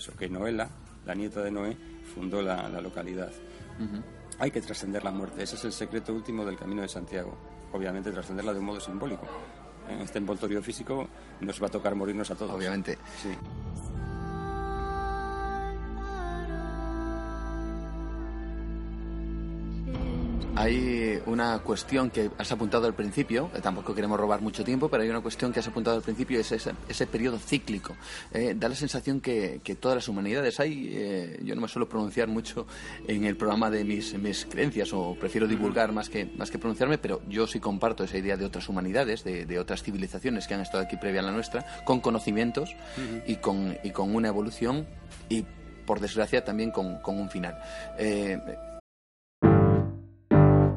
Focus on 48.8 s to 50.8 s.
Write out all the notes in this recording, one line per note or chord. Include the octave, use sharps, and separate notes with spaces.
A1 G2 D3 G3
G1 G2 D3 G3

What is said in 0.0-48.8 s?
eso, que Noela, la nieta de Noé, fundó la, localidad. Hay que trascender la muerte, ese es el secreto último del Camino de Santiago. Obviamente trascenderla de un modo simbólico en este envoltorio físico nos va a tocar morirnos a todos. Obviamente. Sí. Hay una cuestión que has apuntado al principio, tampoco queremos robar mucho tiempo, pero hay una cuestión que has apuntado al principio, es ese, ese periodo cíclico. Eh, da la sensación que, todas las humanidades hay, eh, yo no me suelo pronunciar mucho en el programa de mis, mis creencias, o prefiero divulgar más que, más que pronunciarme, pero yo sí comparto esa idea de otras humanidades, de, otras civilizaciones que han estado aquí previa a la nuestra, con conocimientos y, con, y con una evolución y por desgracia también con, con un final. Eh,